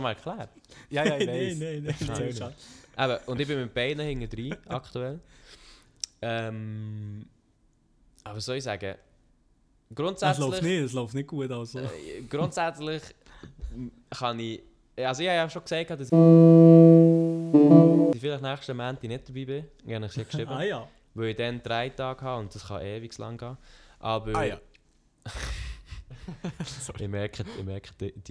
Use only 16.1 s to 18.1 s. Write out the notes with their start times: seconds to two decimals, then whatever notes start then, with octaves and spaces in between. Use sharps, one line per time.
16.12 E3
17.53 D3
17.70 E3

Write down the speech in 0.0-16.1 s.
mal erklärt. ja, ja, ich Nein, weiß. nein, nein, nein, schade. Eben, und ich bin mit beiden hinten drin, aktuell. Ähm, aber soll ich sagen? Es läuft Grundsätzlich, nicht, es läuft nicht gut. Also. äh, grundsätzlich kann ich. Also, ich habe ja schon gesagt, dass